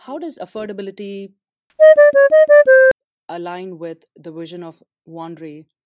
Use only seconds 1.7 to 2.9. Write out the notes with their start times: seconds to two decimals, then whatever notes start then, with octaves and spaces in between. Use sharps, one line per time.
1.80 D#5
1.97 D5
2.14 C#5
2.31 D#5
2.49 D5
2.66 C5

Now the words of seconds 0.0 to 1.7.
how does affordability